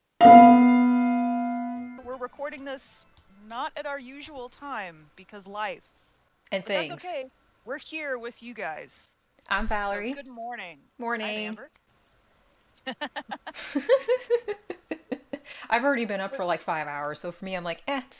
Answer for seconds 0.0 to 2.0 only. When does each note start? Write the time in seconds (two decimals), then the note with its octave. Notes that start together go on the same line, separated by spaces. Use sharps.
0.21 B3 F5